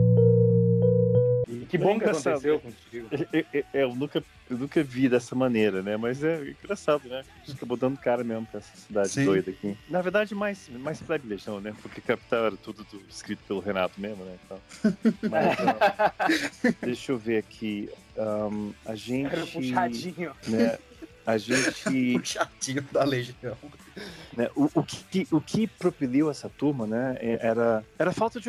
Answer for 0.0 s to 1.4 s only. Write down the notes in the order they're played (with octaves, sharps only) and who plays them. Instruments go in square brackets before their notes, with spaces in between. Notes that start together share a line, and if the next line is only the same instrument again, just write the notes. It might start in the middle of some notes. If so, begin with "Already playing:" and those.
Already playing: [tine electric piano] A#2 F3 B4
A#4
A#2 F3
B4
B2 B4